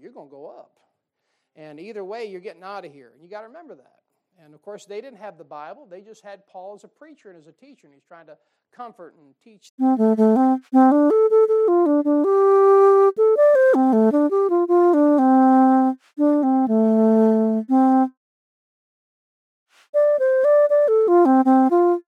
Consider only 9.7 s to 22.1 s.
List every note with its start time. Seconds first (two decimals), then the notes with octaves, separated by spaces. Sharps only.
9.79 C4
9.98 A3
10.17 A3
10.36 C4
10.73 C4
10.92 D4
11.10 A4
11.30 A4
11.48 A4
11.68 F4
11.86 D4
12.05 D4
12.24 G4
13.18 A4
13.37 D5
13.55 C5
13.74 C4
13.93 A3
14.12 D4
14.31 G4
14.50 F4
14.68 F4
14.94 D4
15.19 C4
16.18 D4
16.43 C4
16.68 A3
17.69 C4
19.94 D5
20.19 C5
20.44 D5
20.70 D5
20.88 A4
21.08 F4
21.26 C4
21.45 C4
21.71 F4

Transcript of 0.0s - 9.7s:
you're going to go up. And either way, you're getting out of here. And you got to remember that. And of course, they didn't have the Bible. They just had Paul as a preacher and as a teacher, and he's trying to comfort and teach